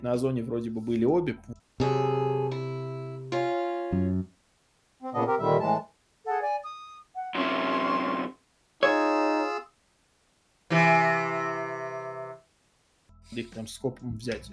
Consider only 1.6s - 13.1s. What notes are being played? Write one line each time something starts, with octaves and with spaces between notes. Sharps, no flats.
F#2 C3 G#4 A4
E4
C#4 F4
F#2
C4
A#2 C#3 B3 D4 D#5
C4 G4 A#4
D#2 A#2 D3 D#3 G3 E5
A2 E3 G#3 A5
G#4 A4 F#5
D5 G#5
D#6
F#5
F#2 C3 C#4 C6
D#4 F4 G#4 C#5 E6
C3 E3